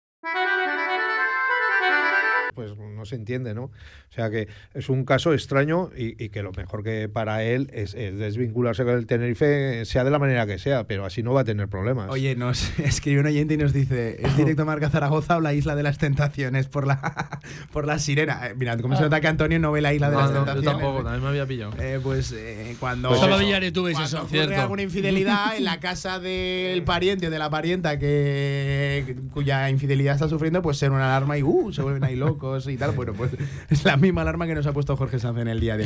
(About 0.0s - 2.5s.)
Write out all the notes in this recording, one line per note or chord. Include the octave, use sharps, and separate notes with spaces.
E4
F#4
G4
F#4
D4
E4
F#4
A4
A4
C5
B4
A4
G4
F#4
D4
E4
G4
A4
B4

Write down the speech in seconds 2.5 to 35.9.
Pues no se entiende, ¿no? O sea que es un caso extraño y, que lo mejor que para él es, desvincularse con el Tenerife, sea de la manera que sea, pero así no va a tener problemas. Oye, nos escribe un oyente y nos dice, es directo Marca Zaragoza o la Isla de las Tentaciones por la, por la sirena. Eh, mirad, cómo se nota que Antonio no ve la Isla de las yo tampoco, también me había pillado. Eh, pues eh, cuando. Pues solo tú ves eso, ocurre alguna infidelidad en la casa del pariente o de la parienta que cuya infidelidad está sufriendo, pues ser una alarma y uh, se vuelven ahí locos y tal. Bueno, pues es la misma alarma que nos ha puesto Jorge Sanz en el día de hoy.